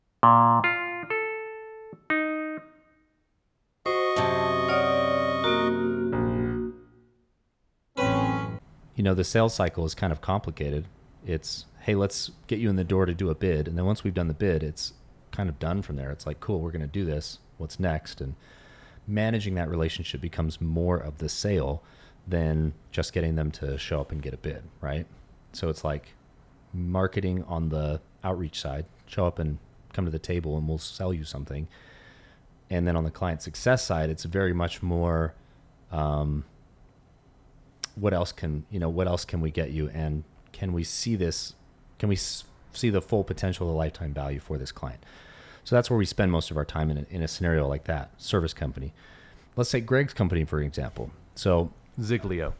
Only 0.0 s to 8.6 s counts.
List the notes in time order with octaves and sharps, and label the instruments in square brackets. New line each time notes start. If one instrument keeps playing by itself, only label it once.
[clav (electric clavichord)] A#2
F4
A4
D#4
[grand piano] F#4 [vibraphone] C5 [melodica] D#5 C#6
[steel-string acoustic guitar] F#2 C3 [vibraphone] A5
[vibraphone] C#5 D5 [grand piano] F#5 D#6 F6
[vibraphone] A#3 F#4 [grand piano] A#4
[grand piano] A#1
[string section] A1 F#2 [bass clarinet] C4 [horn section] C#4 [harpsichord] B4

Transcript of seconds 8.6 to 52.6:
you know, the sales cycle is kind of complicated. It's, hey, let's get you in the door to do a bid. And then once we've done the bid, it's kind of done from there. It's like, cool, we're going to do this. What's next? And managing that relationship becomes more of the sale than just getting them to show up and get a bid, right? So it's like marketing on the outreach side, show up and come to the table and we'll sell you something. And then on the client success side, it's very much more, um, what else can you know? What else can we get you? And can we see this? Can we see the full potential of the lifetime value for this client? So that's where we spend most of our time in a, in a scenario like that. Service company. Let's say Greg's company, for example. So Ziglio.